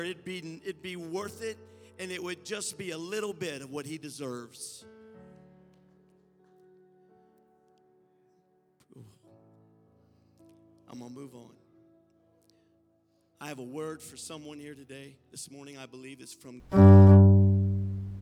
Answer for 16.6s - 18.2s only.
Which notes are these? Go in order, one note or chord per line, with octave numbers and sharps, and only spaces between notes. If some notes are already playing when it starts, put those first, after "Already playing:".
G2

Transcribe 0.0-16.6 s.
it'd be, it'd be worth it and it would just be a little bit of what he deserves. I'm gonna move on. I have a word for someone here today. This morning, I believe it's from